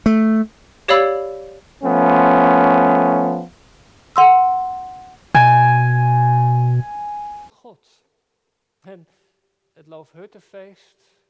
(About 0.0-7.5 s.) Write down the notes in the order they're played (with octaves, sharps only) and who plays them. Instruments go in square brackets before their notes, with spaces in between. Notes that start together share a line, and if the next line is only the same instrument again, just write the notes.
[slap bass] A3
[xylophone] G4 C#5 D5 F5 B5 E6
[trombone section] F3 A3 B3 C#4
[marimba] F#5 C6 E6
[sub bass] B2 [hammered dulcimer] G#5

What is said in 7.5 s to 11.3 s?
God. En het Loofhuttenfeest